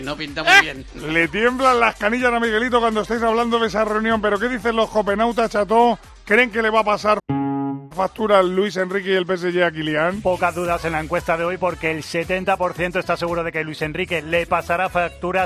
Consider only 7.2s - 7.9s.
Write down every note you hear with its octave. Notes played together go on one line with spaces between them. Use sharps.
C#3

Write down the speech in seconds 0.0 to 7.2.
no pinta muy bien. Le tiemblan las canillas a Miguelito cuando estáis hablando de esa reunión. Pero ¿qué dicen los copenautas, Cható? ¿Creen que le va a pasar